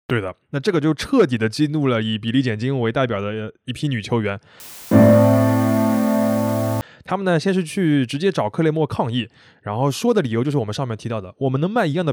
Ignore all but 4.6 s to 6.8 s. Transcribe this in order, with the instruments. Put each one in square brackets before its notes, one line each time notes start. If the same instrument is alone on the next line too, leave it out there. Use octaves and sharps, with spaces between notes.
[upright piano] A2 C4 D5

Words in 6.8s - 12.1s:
他们呢先是去直接找克雷默抗议，然后说的理由就是我们上面提到的，我们能卖一样的。